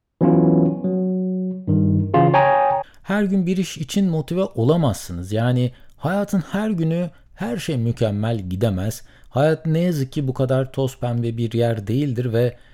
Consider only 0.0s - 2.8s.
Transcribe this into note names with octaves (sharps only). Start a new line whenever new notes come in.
E3 F#3 B3 C#4 F4
F#3
G2 D#3
C#3 E3 C#4 F4 G#4
C#5 G5 G#5 A#5 D#6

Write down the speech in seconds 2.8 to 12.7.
Her gün bir iş için motive olamazsınız. Yani hayatın her günü her şey mükemmel gidemez. Hayat ne yazık ki bu kadar toz pembe bir yer değildir ve